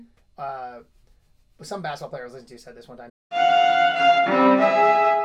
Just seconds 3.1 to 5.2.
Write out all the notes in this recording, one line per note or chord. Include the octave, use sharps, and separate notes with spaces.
F5 F#5
F5
G3 C4
G#4 E5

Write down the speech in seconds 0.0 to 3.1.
Uh, some basketball player I was listening to said this one time.